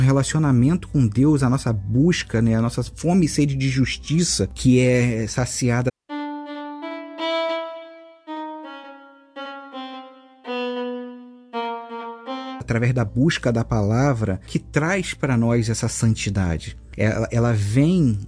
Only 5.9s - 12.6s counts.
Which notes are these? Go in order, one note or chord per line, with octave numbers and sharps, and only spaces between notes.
D4
D4
E4
E4
D#4
C#4
C#4
C4
B3
A#3
A#3
C4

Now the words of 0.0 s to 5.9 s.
relacionamento com Deus, a nossa busca, né, a nossa fome e sede de justiça, que é saciada